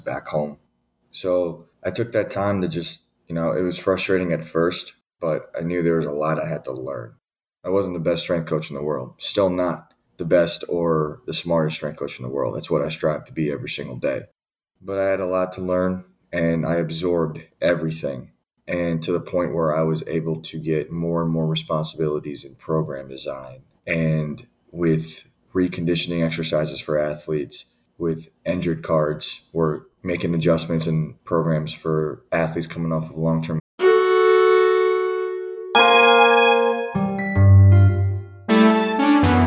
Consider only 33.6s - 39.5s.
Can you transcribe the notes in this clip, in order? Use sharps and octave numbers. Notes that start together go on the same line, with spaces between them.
F#4 A4
A#3 C5 G#5
G3
B6
G2
F4
G3 A3 E4 A4
A5
C#4 D4
F#2 E3 B3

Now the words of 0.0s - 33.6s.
back home. So I took that time to just, you know, it was frustrating at first, but I knew there was a lot I had to learn. I wasn't the best strength coach in the world, still not the best or the smartest strength coach in the world. That's what I strive to be every single day. But I had a lot to learn and I absorbed everything and to the point where I was able to get more and more responsibilities in program design and with reconditioning exercises for athletes, with injured cards, we're making adjustments in programs for athletes coming off of long term